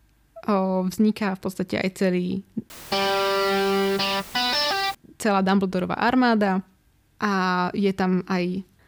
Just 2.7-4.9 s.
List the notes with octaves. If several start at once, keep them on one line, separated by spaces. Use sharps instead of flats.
G3
G3
B3
D4
G4